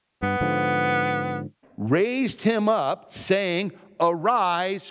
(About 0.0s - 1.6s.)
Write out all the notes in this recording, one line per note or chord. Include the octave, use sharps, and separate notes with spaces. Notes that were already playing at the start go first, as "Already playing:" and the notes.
G2 B3
G#2 D3 F3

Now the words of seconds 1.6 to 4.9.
raised him up, saying, Arise